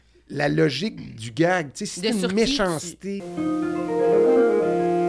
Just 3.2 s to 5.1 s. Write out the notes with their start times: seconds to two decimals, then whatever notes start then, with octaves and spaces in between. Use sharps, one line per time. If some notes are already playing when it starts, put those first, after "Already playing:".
Already playing: F3 C5
3.37 D#4
3.62 F4
3.75 C5
3.88 A#4
3.99 F3 G#4
4.12 G#3 F4
4.25 C4
4.36 A#3
4.49 G#3
4.61 F3 F4
4.79 G#4